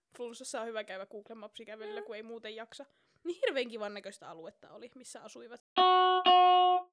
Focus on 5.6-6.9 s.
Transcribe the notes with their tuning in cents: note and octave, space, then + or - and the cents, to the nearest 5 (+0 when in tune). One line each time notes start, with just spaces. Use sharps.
F#4 -10
F#4 -35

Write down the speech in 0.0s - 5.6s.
Flunssassa on hyvä käydä Google Mapsi kävelyllä, kun ei muuten jaksa. Niin hirveän kivan näköistä aluetta oli, missä asuivat.